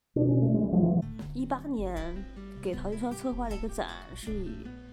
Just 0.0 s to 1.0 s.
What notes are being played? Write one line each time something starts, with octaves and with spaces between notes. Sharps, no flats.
B2 D4
C#4
A3
G#3
G3
F3
E3